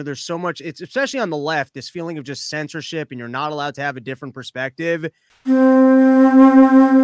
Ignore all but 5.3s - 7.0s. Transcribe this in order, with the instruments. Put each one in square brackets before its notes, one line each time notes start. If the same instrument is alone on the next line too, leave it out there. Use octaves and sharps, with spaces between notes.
[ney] C4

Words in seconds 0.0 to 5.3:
know there's so much it's especially on the left this feeling of just censorship and you're not allowed to have a different perspective